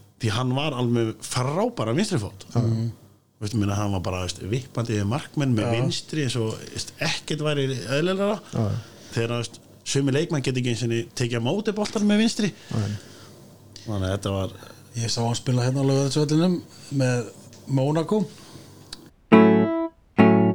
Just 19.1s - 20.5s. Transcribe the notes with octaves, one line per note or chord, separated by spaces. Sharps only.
A2 F#3 A3 C#4 E4
A2 F#3 A3 C#4